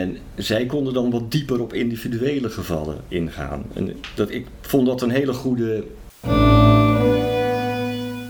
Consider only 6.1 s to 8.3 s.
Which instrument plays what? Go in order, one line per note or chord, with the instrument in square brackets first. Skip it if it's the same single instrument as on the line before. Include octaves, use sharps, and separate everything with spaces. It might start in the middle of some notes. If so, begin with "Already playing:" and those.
[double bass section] A1 [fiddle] D4
[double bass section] B3 [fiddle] B4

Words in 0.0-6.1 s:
En zij konden dan wat dieper op individuele gevallen ingaan. En dat, ik vond dat een hele goede